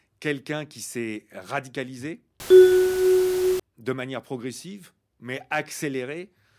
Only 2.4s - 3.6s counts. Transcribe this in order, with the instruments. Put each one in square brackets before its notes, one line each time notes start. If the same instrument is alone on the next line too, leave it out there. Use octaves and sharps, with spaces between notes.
[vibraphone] F#4